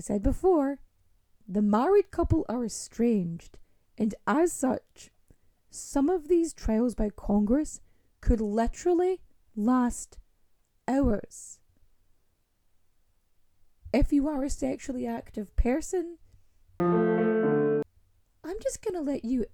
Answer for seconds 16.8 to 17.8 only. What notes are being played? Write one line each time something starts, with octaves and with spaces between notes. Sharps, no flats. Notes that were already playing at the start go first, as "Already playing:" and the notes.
Already playing: F3
A3
A3
D3